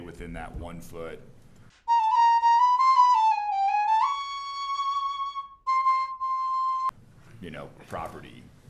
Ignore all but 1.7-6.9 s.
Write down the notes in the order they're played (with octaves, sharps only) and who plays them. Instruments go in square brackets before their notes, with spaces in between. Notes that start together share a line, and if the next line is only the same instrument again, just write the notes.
[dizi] A#5
A5
B5
A#5
A#5
B5
C6
B5
A5
G#5
G5
G#5
A5
C#6
C6
C6
C6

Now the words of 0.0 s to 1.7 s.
within that one foot,